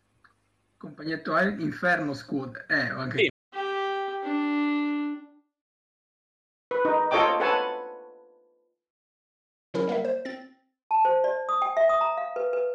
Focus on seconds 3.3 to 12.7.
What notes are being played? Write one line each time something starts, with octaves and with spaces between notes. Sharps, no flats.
G4
D4
B4
D#4
F4 A4 C#5 D#5 G5 D6
A4 B4 C#5 F#5 G#5 A5
C#3 F#3 C#4 E4 A#4
G3 A#3 A#4 E5
C5
C4 A6
A5
C5
D5
D#6
G5
E5
D#6
A#5
F5
B4
B4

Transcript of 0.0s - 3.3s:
Compagnetto Inferno Squad, eh, anche fine.